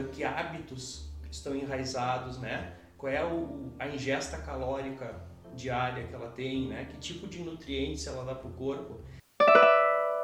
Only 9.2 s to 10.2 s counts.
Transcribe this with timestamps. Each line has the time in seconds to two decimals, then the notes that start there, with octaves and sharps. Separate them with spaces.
9.40 D5
9.47 E5
9.55 B4
9.62 E5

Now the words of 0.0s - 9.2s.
que hábitos estão enraizados, né? Qual é o, a ingesta calórica diária que ela tem, né? Que tipo de nutrientes ela dá para o corpo.